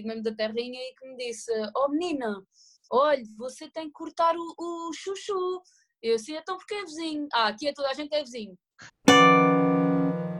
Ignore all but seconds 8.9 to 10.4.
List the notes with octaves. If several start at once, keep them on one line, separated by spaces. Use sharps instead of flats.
D#3 F3 C#4 B4 D5 F#5